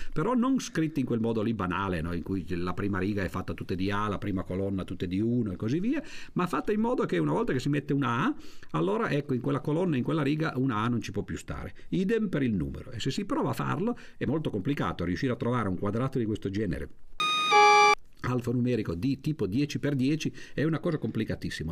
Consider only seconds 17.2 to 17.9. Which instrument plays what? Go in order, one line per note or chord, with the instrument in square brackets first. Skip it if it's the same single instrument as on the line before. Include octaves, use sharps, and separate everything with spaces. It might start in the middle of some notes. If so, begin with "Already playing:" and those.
Already playing: [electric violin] D#6
[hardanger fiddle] G#4 [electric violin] D6